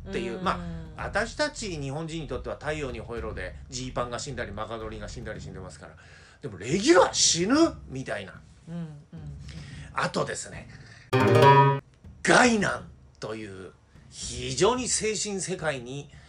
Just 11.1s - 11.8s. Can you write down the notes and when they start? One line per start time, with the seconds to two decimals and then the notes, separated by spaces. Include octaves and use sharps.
11.13 C3
11.20 G#2
11.28 A#2
11.35 D#3
11.42 C#3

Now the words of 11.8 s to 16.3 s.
ガイナンという非常に精神世界に、